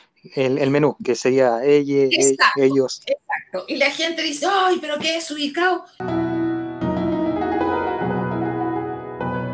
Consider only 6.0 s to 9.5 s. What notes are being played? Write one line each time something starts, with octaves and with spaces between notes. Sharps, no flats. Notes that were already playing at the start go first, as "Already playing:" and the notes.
Already playing: B2 F#3 F#4
E4
A#2 F#3 D#4
E4
D#4
E4
G#4
F#4
G#4
B4
A#4
F#4
B2 F#3 G#4
B4
A#4
E4
F#4
G#4
F#4
G#4
B2 F#3 B4
C#5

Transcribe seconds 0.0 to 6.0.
El, menú, que sería ella, ellos. Exacto. Y la gente dice, ay, pero ¿qué es ubicado?